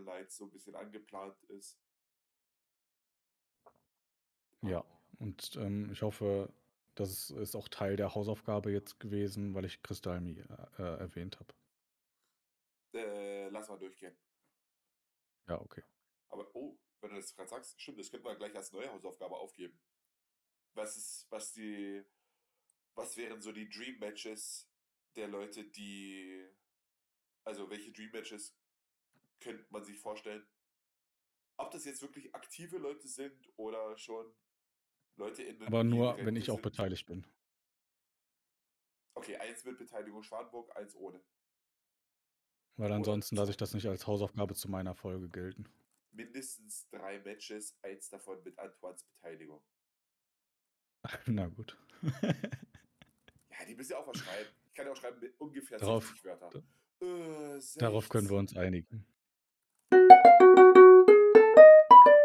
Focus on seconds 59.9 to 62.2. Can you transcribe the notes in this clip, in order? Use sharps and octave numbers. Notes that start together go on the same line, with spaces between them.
F#4
F#5
F5
F#4
F#4
F#4
G#4
A4
D#5
B5
D5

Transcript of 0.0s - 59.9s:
Nights so ein bisschen angeplant ist. Ja, und ähm, ich hoffe, das ist auch Teil der Hausaufgabe jetzt gewesen, weil ich Chris Dalmi äh, äh, erwähnt habe. Äh, lass mal durchgehen. Ja, okay. Aber, oh, wenn du das gerade sagst, stimmt, das könnte man gleich als neue Hausaufgabe aufgeben. Was ist, was die, was wären so die Dream Matches der Leute, die, also welche Dream Matches könnte man sich vorstellen? Ob das jetzt wirklich aktive Leute sind oder schon Leute in Aber nur, wenn ich auch sind. beteiligt bin. Okay, eins mit Beteiligung Schwanburg, eins ohne. Weil ansonsten lasse ich das nicht als Hausaufgabe zu meiner Folge gelten. Mindestens drei Matches, eins davon mit Antoines Beteiligung. Na gut. Ja, die müssen ja auch was schreiben. Ich kann ja auch schreiben mit ungefähr Darauf- 60 Wörter. da- Äh, Darauf können wir 60. uns einigen.